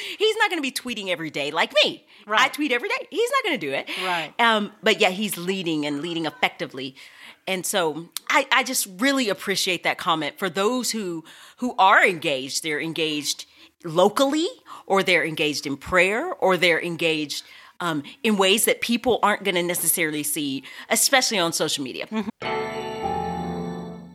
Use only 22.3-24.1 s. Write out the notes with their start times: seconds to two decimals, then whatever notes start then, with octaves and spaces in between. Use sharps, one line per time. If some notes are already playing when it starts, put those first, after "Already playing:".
22.42 D2 B2 E3 A4 A5
23.03 E2 D3 F3 G4 G#5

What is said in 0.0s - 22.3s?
He's not going to be tweeting every day like me. I Right. tweet every day. He's not going to do it. Right. Um, but yeah, he's leading and leading effectively. And so I, I just really appreciate that comment for those who who are engaged. They're engaged locally, or they're engaged in prayer, or they're engaged um, in ways that people aren't going to necessarily see, especially on social media.